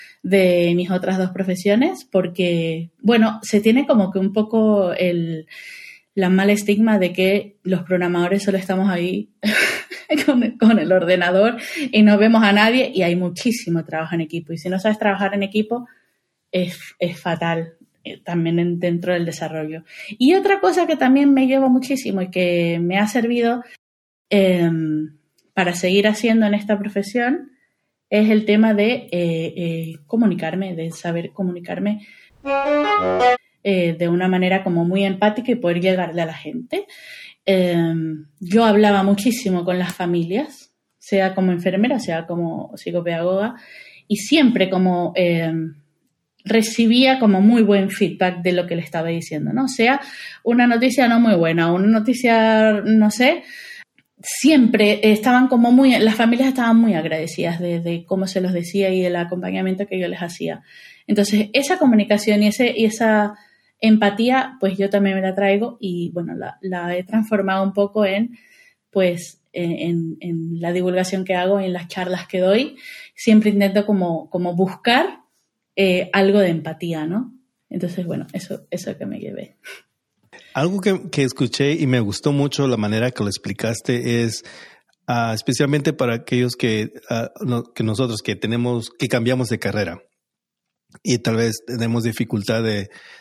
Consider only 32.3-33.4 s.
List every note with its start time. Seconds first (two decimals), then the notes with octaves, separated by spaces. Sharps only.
32.45 C#4
32.65 D4
32.84 G#4
33.00 F#2
33.19 B3